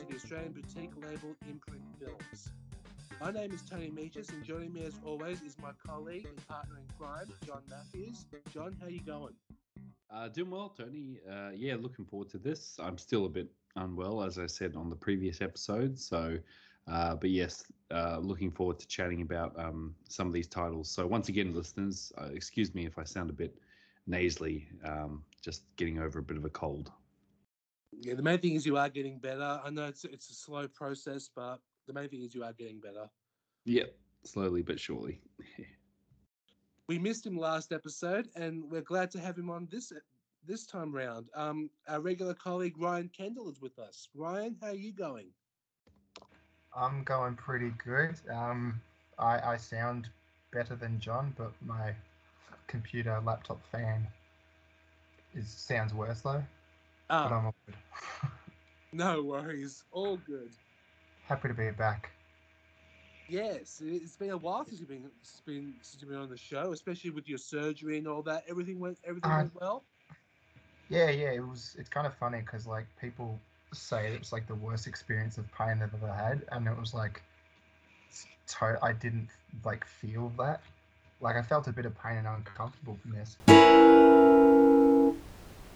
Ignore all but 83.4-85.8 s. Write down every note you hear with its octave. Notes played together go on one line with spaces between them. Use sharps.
C#4 E4 A#4 B4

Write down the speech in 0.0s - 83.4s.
the Australian boutique label Imprint Films. My name is Tony Michas, and joining me as always is my colleague and partner in crime, John Mathews. John, how you going? Uh, doing well, Tony. Uh, yeah, looking forward to this. I'm still a bit unwell, as I said on the previous episode. So, uh, but yes, uh, looking forward to chatting about um, some of these titles. So, once again, listeners, uh, excuse me if I sound a bit nasally, um, just getting over a bit of a cold. Yeah, the main thing is you are getting better. I know it's it's a slow process, but the main thing is you are getting better. Yep, slowly but surely. we missed him last episode, and we're glad to have him on this this time round. Um, our regular colleague Ryan Kendall is with us. Ryan, how are you going? I'm going pretty good. Um, I, I sound better than John, but my computer laptop fan is sounds worse though. Ah, But I'm all good. no worries, all good. Happy to be back. Yes, it- it's been a while since you've been, since been since you've been on the show, especially with your surgery and all that. Everything went everything Uh, went well. Yeah, yeah. It was. It's kind of funny because like people say it was like the worst experience of pain they've ever had, and it was like, to- I didn't like feel that. Like I felt a bit of pain and uncomfortableness,